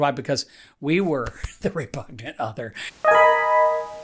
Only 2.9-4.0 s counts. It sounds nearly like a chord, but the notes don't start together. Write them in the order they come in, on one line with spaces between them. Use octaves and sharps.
D#5 G#5 A#4 B5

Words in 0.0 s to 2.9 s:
Why? Because we were the repugnant other,